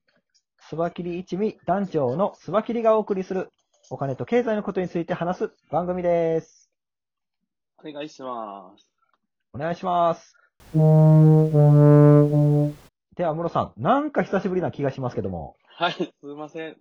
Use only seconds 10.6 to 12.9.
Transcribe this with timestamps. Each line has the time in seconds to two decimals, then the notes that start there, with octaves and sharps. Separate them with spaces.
10.74 D#3
11.52 D3
12.31 D3